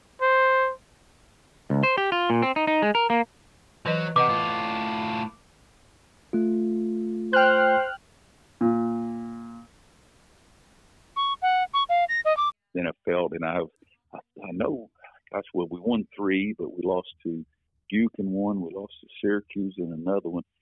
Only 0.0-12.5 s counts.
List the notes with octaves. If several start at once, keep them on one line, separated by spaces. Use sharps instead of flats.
C5
C#2
C5
G4
F4
A#2
C4
D#4
D#4
G#3
A#4
A#3
E3 F#3 B4 D#5
C3 B4 D#5 F#5 D6
A2 F4
A3 F4
C5 G5 F6 F#6
A#2
C#6
F#5
C#6
F5
A#6
D#5
D6